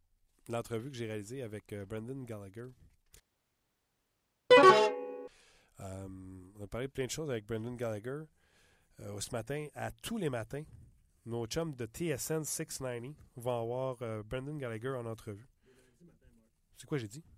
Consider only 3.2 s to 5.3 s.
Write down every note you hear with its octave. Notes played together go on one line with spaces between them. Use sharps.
B4
C#4
F#4
G#3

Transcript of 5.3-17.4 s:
Euh, on a parlé de plein de choses avec Brendan Gallagher. ce matin, à tous les matins, nos chums de TSN 690 vont avoir Brendan Gallagher en entrevue. C'est quoi j'ai dit?